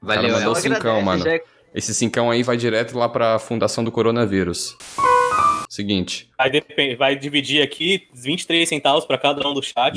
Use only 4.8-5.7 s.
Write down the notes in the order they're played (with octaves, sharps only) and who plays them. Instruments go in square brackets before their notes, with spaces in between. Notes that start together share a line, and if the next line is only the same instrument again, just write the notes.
[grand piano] C#6
[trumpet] B4 [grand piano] C6
[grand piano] D#6
D6